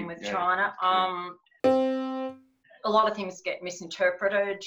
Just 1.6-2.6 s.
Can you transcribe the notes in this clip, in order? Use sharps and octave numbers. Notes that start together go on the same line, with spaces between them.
C4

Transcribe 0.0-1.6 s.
with yeah. China. Um,